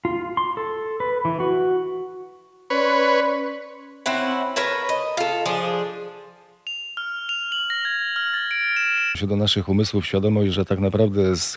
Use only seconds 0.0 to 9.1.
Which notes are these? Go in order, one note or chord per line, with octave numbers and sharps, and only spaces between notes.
F4
C6
A4
B4
E3
F#4
C#4 B4 C#5 D5 C6
C4 C#4 E4 F#5
A#4 B4 C#5 A5
D#5
F4 A4
F3 D4 G#4
F7
F6
F7
F#7
A#6
G#6
F6
A6
D7
E7
D7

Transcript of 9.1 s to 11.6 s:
się do naszych umysłów świadomość, że tak naprawdę z